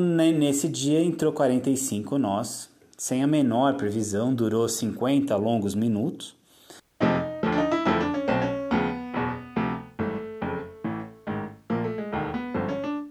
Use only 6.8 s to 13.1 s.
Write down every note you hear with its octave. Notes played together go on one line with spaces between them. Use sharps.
F#1 F2 C3 F3 D#4
D#2 D3 F3
D4
D#4
E4
F#1 F2 D3 F3 E4
D4
C#4
B1 B2 C4
C#4
D#2 C#3 F3 B3
F#1 E2 B2
D2 C3 F3
G#1 G2 E3 A3
F#1 F2 C#3
A1 A2 E3
A1 G#2 D#3
A#1 A#2 F3 A#3
A3
G#3
E1 D#2 D#3 A3
B3
G#1 G2 D3 F3 C4
C#4
D4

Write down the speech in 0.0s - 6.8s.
nesse dia entrou 45 nós, sem a menor previsão, durou 50 longos minutos